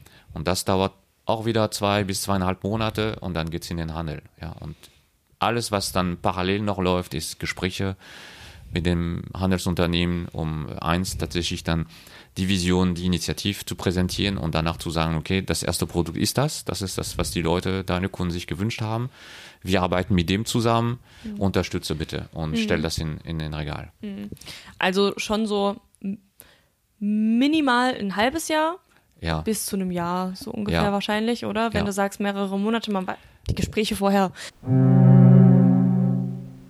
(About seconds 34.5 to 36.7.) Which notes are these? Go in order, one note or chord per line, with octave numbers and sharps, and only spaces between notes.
C3 F#3